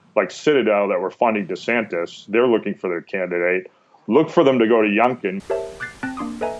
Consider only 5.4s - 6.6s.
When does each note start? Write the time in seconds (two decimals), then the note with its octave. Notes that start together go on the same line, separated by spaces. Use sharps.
5.50 G4 A#4 C5 C#5 E5 A5
5.80 D6 F#6 G6 A6 C7
6.03 C4 G5 A5 F#6 A6 A#6
6.17 A#3 D4 C6 D6 D#6
6.41 A4 B4 D#5 E5 G#5 A#5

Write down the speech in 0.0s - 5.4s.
like Citadel that were funding DeSantis. They're looking for their candidate. Look for them to go to Youngkin.